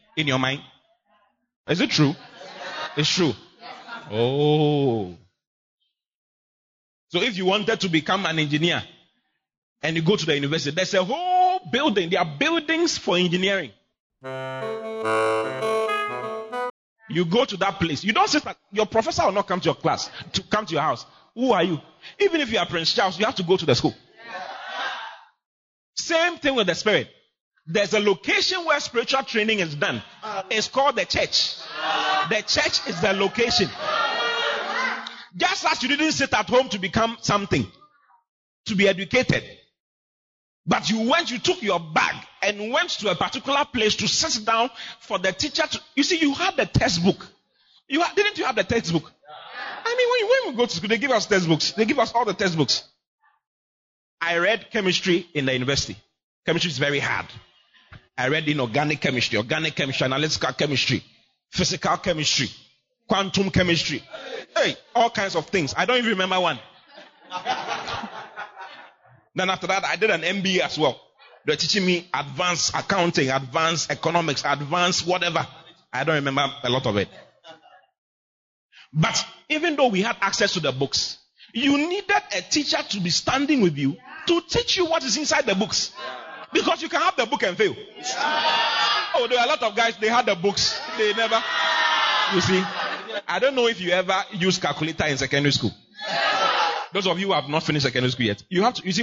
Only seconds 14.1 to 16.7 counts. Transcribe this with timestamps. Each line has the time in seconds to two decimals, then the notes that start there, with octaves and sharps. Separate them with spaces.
14.24 C3
14.61 A3
14.82 A3
15.03 A2
15.44 C3
15.61 A3
15.88 G#4
16.10 B2
16.23 A3
16.52 B3